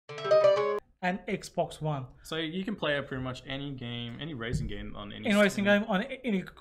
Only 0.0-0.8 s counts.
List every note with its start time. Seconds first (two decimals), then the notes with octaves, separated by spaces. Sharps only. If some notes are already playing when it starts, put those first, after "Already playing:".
0.09 D3
0.18 E5
0.24 G3
0.31 D#5
0.41 G3 D5
0.56 G#3 C#5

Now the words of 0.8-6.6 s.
and Xbox One. So you can play pretty much any game, any racing game on any. In racing game on any